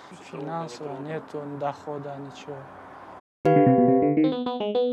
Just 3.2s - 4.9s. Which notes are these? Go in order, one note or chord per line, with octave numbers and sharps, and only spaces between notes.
D#3 G4 B4 F5
D3
C3
B2
C3
D3
D#3
C4
B3
B3
G#3
B3